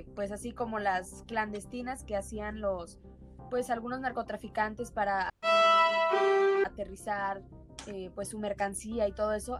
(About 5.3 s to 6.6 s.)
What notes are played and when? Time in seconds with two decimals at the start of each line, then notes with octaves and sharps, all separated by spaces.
5.44 E5 B5
6.10 G4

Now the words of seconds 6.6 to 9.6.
aterrizar, eh, pues su mercancía y todo eso,